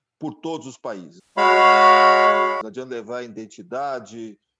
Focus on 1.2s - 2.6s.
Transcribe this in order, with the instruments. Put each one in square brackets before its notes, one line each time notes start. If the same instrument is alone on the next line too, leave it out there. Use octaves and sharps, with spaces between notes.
[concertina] G#3 F#4 C#5 F5 B5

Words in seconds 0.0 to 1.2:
por todos os países.